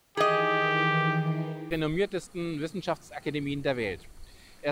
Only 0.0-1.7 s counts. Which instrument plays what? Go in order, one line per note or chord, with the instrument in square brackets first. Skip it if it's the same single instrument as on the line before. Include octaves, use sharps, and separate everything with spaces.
[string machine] D#3 E3 [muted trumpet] G4 [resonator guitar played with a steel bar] G#4 D#5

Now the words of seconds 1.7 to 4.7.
renommiertesten Wissenschaftsakademien der Welt. Er